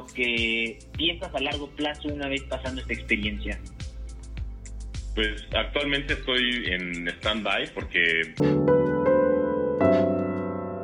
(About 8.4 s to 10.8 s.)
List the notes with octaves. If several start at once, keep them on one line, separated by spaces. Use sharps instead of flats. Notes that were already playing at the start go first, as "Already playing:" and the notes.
Already playing: E1 D2 D3 F#3 B3 A4
B4
C5
G2 F#3 C4 E5